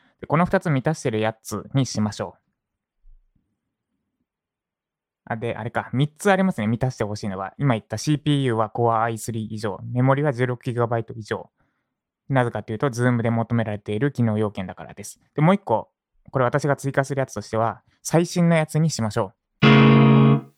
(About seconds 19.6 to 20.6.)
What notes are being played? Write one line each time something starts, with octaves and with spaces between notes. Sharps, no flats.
C#3 A3 A#3 E4 G#4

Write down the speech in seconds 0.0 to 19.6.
でこの2つ満たしているやつにしましょう。あで、あれか、3つありますね、満たしてほしいのは。今言った CPU は Core i3 以上、メモリは 16GB 以上。なぜかというと、Zoom で求められている機能要件だからです。で、もう1個、これ私が追加するやつとしては、最新のやつにしましょう。